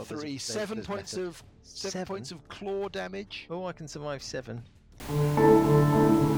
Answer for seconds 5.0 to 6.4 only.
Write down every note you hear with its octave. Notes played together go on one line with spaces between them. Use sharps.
D3
A3 E4 A4
D3
A3 E4 A4
C#3